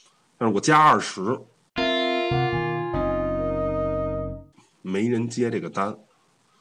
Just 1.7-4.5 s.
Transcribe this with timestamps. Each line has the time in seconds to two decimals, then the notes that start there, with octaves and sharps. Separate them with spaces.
1.78 C4 F4 A#4 E5
2.31 C3 A#3 F#5
2.52 B2 D#3 G#5
2.93 F#1 C4 C#4 D#4
3.37 A#4